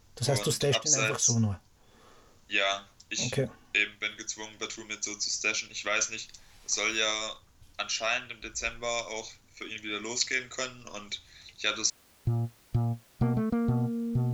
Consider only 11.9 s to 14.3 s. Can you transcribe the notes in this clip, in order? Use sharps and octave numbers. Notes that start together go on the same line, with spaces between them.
A#2
A#2
B2 A#3
A3
A#3
B2
B2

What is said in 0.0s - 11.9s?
Das heißt, du stashst ihn einfach so nur. Ja, ich Okay. eben bin gezwungen, Batum jetzt so zu stashen. Ich weiß nicht, es soll ja anscheinend im Dezember auch für ihn wieder losgehen können und ich habe das